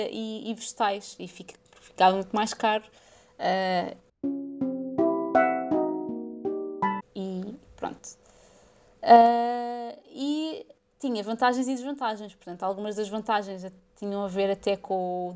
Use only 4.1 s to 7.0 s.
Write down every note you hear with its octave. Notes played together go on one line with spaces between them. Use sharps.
C#4 F4
C4
E4 G4
C4 E5 F#5
D#4 F#4
A#3
D#4 G4
G3 A5 B5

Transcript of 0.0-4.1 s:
e, e, vegetais e fica, ficava muito mais caro uh,